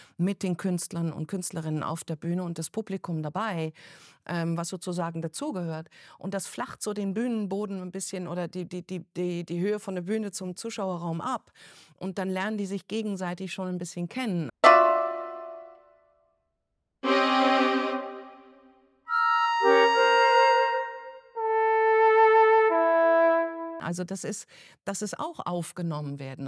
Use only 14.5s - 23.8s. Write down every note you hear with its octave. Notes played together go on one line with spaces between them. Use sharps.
F4 F#4 D5 E5
C4 C#4 G4 D#5
A#5 E6 F6
C#4 G4 A#4
A#4 C5
A4
E4